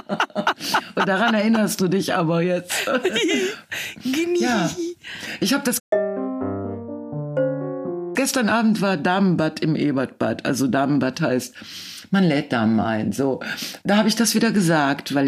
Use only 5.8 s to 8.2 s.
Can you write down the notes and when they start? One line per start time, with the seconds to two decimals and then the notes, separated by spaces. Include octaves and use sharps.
5.92 G3 D#5
6.16 C4
6.41 G2
6.64 A#3
6.88 D4
7.12 D3
7.37 C#4 C5
7.61 F#4
7.85 F3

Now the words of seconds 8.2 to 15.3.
gestern Abend war Damenbad im Ebertbad. Also Damenbad heißt, man lädt Damen ein. So, da habe ich das wieder gesagt, weil